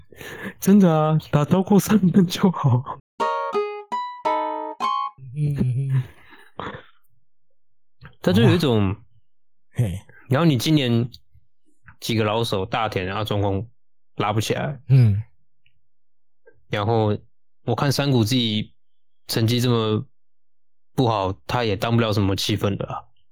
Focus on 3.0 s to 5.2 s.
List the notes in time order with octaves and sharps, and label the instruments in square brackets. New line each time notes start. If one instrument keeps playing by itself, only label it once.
[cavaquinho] A#4 C#5 D#5
G#4 D#6
B5
D#4 A4 B5
G#5 C6 C#6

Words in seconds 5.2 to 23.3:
嗯嗯，他就有一种，嘿，然后你今年几个老手大田，然后状况拉不起来，嗯，然后我看山谷自己成绩这么不好，他也当不了什么气氛的啊。